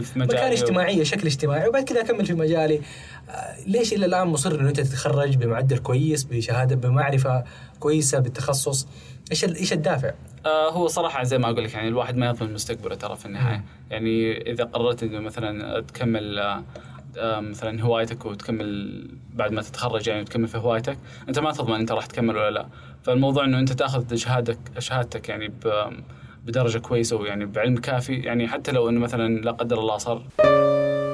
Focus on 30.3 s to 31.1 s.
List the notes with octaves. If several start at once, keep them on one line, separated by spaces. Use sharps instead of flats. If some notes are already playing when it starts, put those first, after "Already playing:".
D#5
C#3 D5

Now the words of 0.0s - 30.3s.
في مجالي مكان اجتماعيه شكل اجتماعي وبعد كذا أكمل في مجالي آه ليش إلى الآن مصر إنه أنت تتخرج بمعدل كويس بشهادة بمعرفة كويسة بالتخصص إيش إيش الدافع؟ آه هو صراحة زي ما أقول لك يعني الواحد ما يضمن مستقبله ترى في النهاية، يعني إذا قررت إنه مثلا تكمل آه مثلا هوايتك وتكمل بعد ما تتخرج يعني وتكمل في هوايتك، أنت ما تضمن أنت راح تكمل ولا لا، فالموضوع إنه أنت تأخذ شهادتك شهادتك يعني بدرجة كويسة ويعني بعلم كافي. يعني حتى لو إنه مثلا لا قدر الله صار